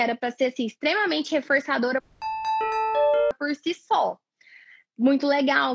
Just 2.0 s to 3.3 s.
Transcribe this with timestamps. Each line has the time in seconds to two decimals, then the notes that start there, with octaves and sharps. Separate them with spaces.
2.22 A5
2.45 A5
2.61 A4
2.72 A5
2.95 D5
3.14 A#4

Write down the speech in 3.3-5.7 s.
por si só. Muito legal,